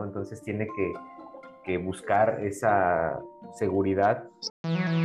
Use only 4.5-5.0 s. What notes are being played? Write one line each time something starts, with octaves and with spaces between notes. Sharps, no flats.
E3
F#3
E3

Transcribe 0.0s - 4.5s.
Entonces tiene que, buscar esa seguridad.